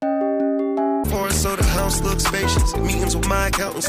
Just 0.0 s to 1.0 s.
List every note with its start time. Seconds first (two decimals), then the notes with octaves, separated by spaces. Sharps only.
0.02 C#4 D#5 G5
0.21 G4
0.40 C#4
0.59 G4
0.77 C#4 E5 G#5